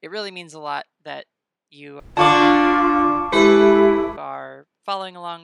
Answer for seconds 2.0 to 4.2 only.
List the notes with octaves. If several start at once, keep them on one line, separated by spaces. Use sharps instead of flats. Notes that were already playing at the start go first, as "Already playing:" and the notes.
D3 D4 F4 A5 C#6 D6
G#3 E4 G4 A4 B4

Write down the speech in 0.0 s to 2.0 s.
it really means a lot that you